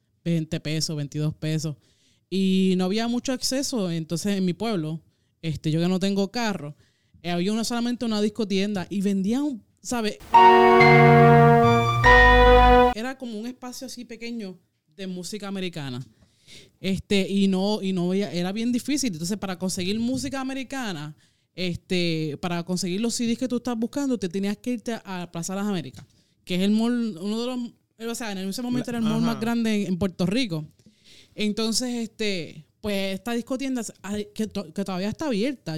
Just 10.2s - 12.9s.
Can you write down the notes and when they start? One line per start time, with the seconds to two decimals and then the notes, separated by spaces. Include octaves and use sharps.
10.34 A#3 F#4 A#5
10.80 D3 C7
11.64 A#2 D6
12.04 G#1 B3 B4 B5 A#6
12.45 B3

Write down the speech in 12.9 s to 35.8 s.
Era como un espacio así pequeño de música americana. Este, y no, y no era bien difícil. Entonces, para conseguir música americana, este, para conseguir los CDs que tú estás buscando, te tenías que irte a Plaza Las Américas, que es el mall, uno de los, o sea, en ese momento era el mall Ajá. más grande en, Puerto Rico. Entonces, este, pues esta discotienda ay, que, que todavía está abierta.